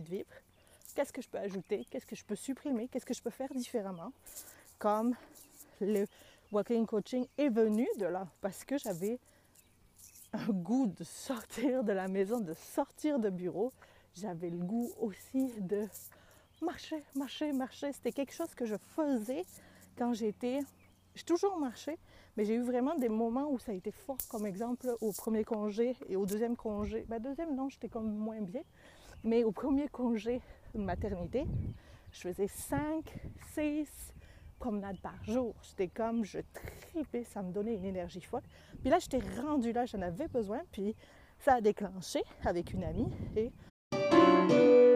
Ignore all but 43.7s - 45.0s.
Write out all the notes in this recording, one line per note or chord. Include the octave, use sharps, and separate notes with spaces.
G4 D5
F#3 C#4 D4 E4 F4
B3 D4 B4 D5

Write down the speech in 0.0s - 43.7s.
de vivre? Qu'est-ce que je peux ajouter? Qu'est-ce que je peux supprimer? Qu'est-ce que je peux faire différemment? Comme le walking coaching est venu de là parce que j'avais un goût de sortir de la maison, de sortir de bureau. J'avais le goût aussi de marcher, marcher, marcher. C'était quelque chose que je faisais quand j'étais... J'ai toujours marché, mais j'ai eu vraiment des moments où ça a été fort, comme exemple au premier congé et au deuxième congé. Ben, deuxième, non, j'étais comme moins bien. Mais au premier congé de maternité, je faisais 5, 6 promenades par jour. J'étais comme, je tripais, ça me donnait une énergie folle. Puis là, j'étais rendue là, j'en avais besoin. Puis ça a déclenché avec une amie et